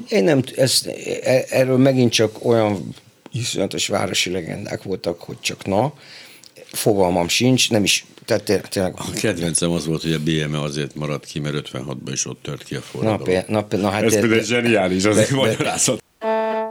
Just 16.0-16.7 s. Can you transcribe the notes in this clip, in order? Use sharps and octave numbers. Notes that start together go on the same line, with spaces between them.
A3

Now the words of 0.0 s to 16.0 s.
Én nem, ez, e- erről megint csak olyan iszonyatos városi legendák voltak, hogy csak na, fogalmam sincs, nem is, tehát tényleg... A kedvencem az volt, hogy a BME azért maradt ki, mert 56-ban is ott tört ki a forradalom. Na, na, na, hát Ez például zseniális, az egy magyarázat